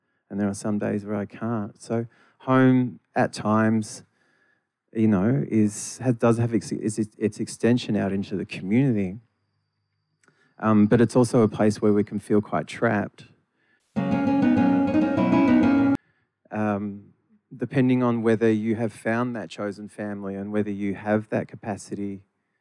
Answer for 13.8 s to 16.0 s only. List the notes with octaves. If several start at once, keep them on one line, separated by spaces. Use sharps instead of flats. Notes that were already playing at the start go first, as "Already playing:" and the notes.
C#3 F#3 A#3
A#3 C#4
A#3 C#4
B3 D#4
B2 F#3 A#3 C#4
C#4
D#4
A#3 C#4
B2 F#3 C#4 E4
C#4 E4
B3 D#4
A#3 C#4
A#2